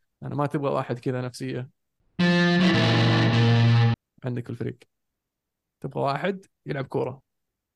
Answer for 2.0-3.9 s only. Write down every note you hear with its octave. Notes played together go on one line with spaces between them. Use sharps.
F3
F#3 E4
A#2 E3
A#2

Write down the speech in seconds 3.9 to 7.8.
عندك الفريق. تبغى واحد يلعب كورة.